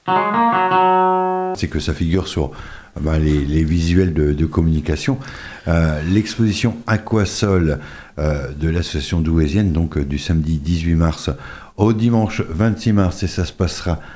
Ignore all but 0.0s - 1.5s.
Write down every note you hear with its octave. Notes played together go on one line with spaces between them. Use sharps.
F#3
G#3
A#3
F#3
F#3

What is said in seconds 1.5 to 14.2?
c'est que ça figure sur bah, les, les visuels de, de communication. Euh, L'exposition Aquasol euh, de l'association douaisienne, donc du samedi 18 mars au dimanche 26 mars, et ça se passera